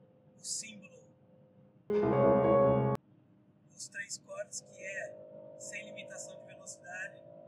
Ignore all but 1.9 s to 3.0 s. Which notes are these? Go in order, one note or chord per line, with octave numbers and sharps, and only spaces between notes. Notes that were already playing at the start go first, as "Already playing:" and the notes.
Already playing: G#3
C2
C#5
C2
C2 C#5
C2